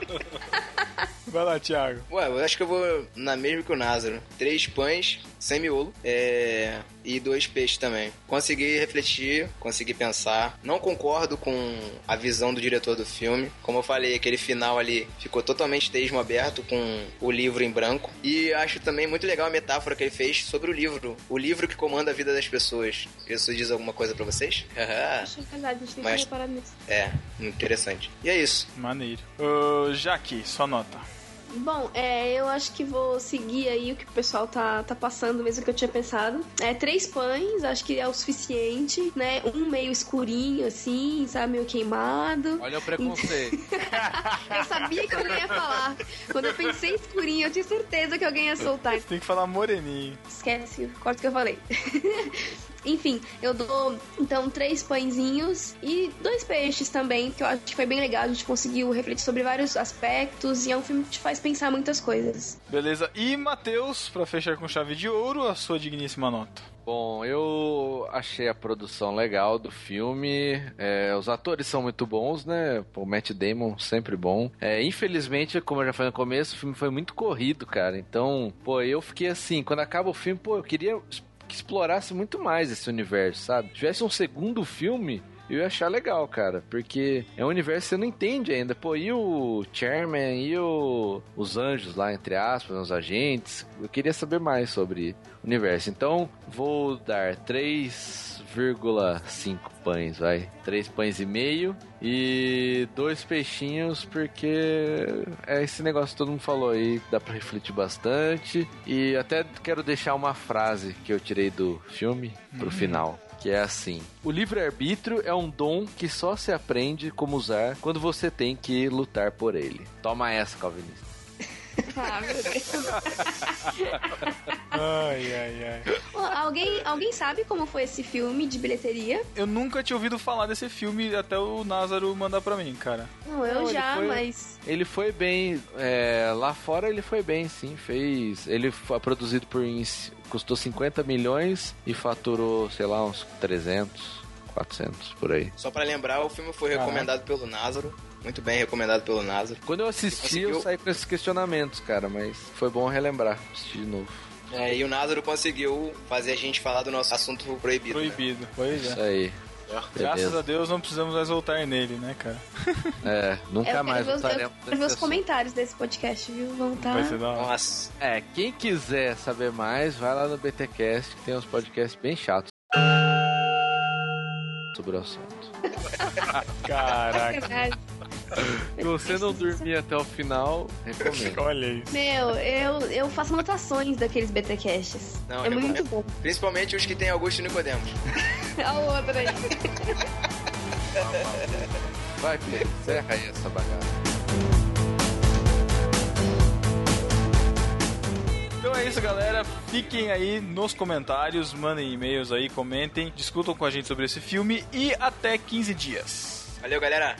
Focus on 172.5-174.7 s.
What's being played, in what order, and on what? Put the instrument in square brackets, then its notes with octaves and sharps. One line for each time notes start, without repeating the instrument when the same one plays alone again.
[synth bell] D#3 A#4 G6 [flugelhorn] F#5 [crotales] F6 E7 F7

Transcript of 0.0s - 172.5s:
vai lá, Thiago. Ué, eu acho que eu vou na mesma que o Názaro. Três pães, sem miolo, é... e dois peixes também. Consegui refletir, consegui pensar. Não concordo com a visão do diretor do filme. Como eu falei, aquele final ali ficou totalmente texto aberto com o livro em branco. E acho também muito legal a metáfora que ele fez sobre o livro. O livro que comanda a vida das pessoas. Isso diz alguma coisa pra vocês? Acho verdade, a gente tem Mas- que reparar nisso. é, interessante. E é isso. Maneiro. Ô, Jaque, sua nota. Bom, é, eu acho que vou seguir aí o que o pessoal tá, tá passando, mesmo que eu tinha pensado. É, três pães, acho que é o suficiente, né? Um meio escurinho, assim, sabe? Meio queimado. Olha o preconceito. Eu sabia que alguém ia falar. Quando eu pensei escurinho, eu tinha certeza que alguém ia soltar. Você tem que falar moreninho. Esquece, corta o que eu falei. Enfim, eu dou então três pãezinhos e dois peixes também, que eu acho que foi bem legal. A gente conseguiu refletir sobre vários aspectos e é um filme que te faz pensar muitas coisas. Beleza. E Matheus, pra fechar com chave de ouro, a sua digníssima nota. Bom, eu achei a produção legal do filme. É, os atores são muito bons, né? O Matt Damon sempre bom. É, infelizmente, como eu já falei no começo, o filme foi muito corrido, cara. Então, pô, eu fiquei assim, quando acaba o filme, pô, eu queria que explorasse muito mais esse universo, sabe? Se tivesse um segundo filme, eu ia achar legal, cara, porque é um universo que você não entende ainda. Pô, e o Chairman e o, os anjos lá, entre aspas, os agentes? Eu queria saber mais sobre o universo. Então, vou dar 3,5 pães, vai. 3 pães e meio e dois peixinhos, porque é esse negócio que todo mundo falou aí, dá pra refletir bastante. E até quero deixar uma frase que eu tirei do filme pro final que é assim: O livre-arbítrio é um dom que só se aprende como usar quando você tem que lutar por ele. Toma essa, calvinista. Ah, meu Deus. Ai, ai, ai. Ô, alguém, alguém sabe como foi esse filme de bilheteria? Eu nunca tinha ouvido falar desse filme até o Názaro mandar pra mim, cara. Não, eu Não, ele já, foi- mas. Ele foi bem, é, lá fora ele foi bem, sim, fez. Ele foi produzido por. custou 50 milhões e faturou, sei lá, uns 300, 400 por aí. Só pra lembrar, o filme foi recomendado pelo Názaro. Muito bem recomendado pelo Názaro. Quando eu assisti, eu Conseguiu? saí com esses questionamentos, cara, mas foi bom relembrar, assistir de novo. É, e o Názaro conseguiu fazer a gente falar do nosso assunto proibido. né? Proibido. Pois Isso é. aí. Graças Beleza. a Deus não precisamos mais voltar nele, né, cara? É, nunca eu mais voltaremos eu quero ver os assunto. comentários desse podcast, viu? Vão tá. Vai ser da hora. Nossa. É, quem quiser saber mais, vai lá no BTcast, que tem uns podcasts bem chatos